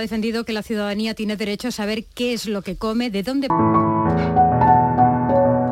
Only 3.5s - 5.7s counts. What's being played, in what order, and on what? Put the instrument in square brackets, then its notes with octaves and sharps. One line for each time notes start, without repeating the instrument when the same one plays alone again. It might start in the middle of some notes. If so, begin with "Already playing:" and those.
Already playing: [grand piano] E3 E4 [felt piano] A5 B5 C#6
[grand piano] A2
[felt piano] C#6
[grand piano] E2
[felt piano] F#5
[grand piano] B2
[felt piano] A5
F#5
[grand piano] B2 [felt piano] F#5
[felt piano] C#5
[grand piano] B2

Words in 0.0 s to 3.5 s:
ha defendido que la ciudadanía tiene derecho a saber qué es lo que come, de dónde